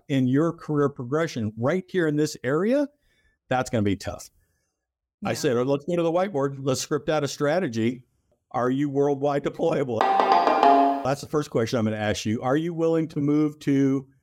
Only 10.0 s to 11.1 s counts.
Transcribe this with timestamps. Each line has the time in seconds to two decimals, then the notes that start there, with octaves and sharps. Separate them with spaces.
10.01 G3
10.20 G3
10.32 F3
10.47 D#3
10.63 C#3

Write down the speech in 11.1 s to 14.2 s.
That's the first question I'm going to ask you. Are you willing to move to